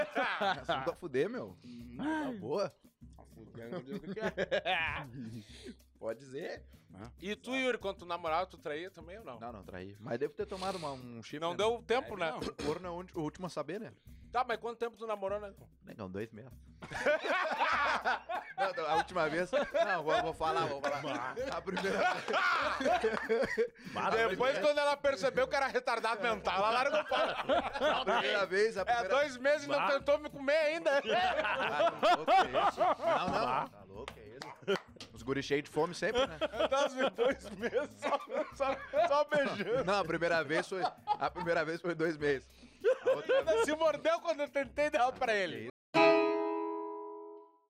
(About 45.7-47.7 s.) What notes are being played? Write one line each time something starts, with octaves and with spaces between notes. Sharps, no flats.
D#4 E4 G#4